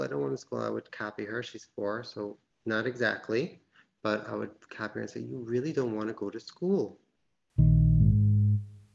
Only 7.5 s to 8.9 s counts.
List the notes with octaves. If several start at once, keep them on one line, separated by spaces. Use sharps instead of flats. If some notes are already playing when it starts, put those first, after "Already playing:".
A#1 D#3
G#2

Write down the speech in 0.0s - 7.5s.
I don't want to school. I would copy her. She's four. So not exactly, but I would copy her and say, you really don't want to go to school.